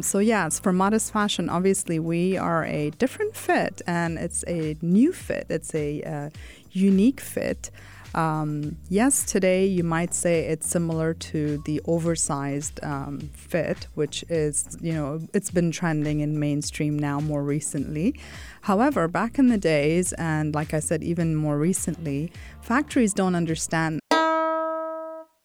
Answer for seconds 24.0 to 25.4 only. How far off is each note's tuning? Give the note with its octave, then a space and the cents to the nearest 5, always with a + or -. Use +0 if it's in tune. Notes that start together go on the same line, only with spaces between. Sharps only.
E4 -45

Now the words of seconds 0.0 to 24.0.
So, yes, for modest fashion, obviously, we are a different fit and it's a new fit, it's a uh, unique fit. Um, yes, today you might say it's similar to the oversized um, fit, which is, you know, it's been trending in mainstream now more recently. However, back in the days, and like I said, even more recently, factories don't understand